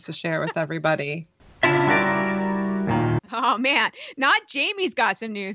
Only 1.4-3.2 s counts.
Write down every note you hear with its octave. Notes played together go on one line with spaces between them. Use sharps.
C#3 D4 E4 F4 E5
G3 E4 F#4 A4 A#4 D5
D#2 A#2 D#3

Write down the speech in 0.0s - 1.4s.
to share with everybody.